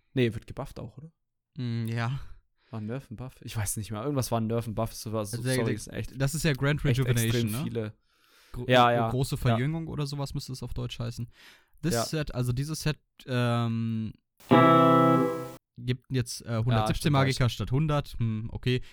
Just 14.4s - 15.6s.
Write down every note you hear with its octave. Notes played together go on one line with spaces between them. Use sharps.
C3 E3 E4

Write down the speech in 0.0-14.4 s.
Nee, wird gebufft auch, oder? Mm, ja. War ein Nerf und Buff? Ich weiß nicht mehr. Irgendwas war ein Nerf und Buff. So, so, sorry, ist echt, das ist ja Grand Rejuvenation, ne? viele. Gro ja, ja. Große Verjüngung ja. oder sowas müsste es auf Deutsch heißen. Das ja. Set, also dieses Set ähm,